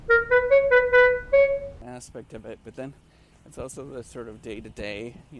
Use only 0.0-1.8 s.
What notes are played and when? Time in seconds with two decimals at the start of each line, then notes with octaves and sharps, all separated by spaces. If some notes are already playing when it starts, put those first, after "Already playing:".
0.10 A#4
0.31 B4
0.51 C#5
0.71 B4
0.93 B4
1.33 C#5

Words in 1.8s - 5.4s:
aspect of it. But then it's also the sort of day to day, you